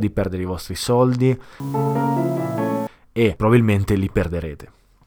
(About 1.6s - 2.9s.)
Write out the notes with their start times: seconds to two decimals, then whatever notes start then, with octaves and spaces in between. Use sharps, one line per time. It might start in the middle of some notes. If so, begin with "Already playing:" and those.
Already playing: C#2
1.74 C#3 A3 A4
1.95 C#2 A#3 A#4
2.16 F3 E4 E5
2.37 A#2 E4 E5
2.58 A3 C#4 C#5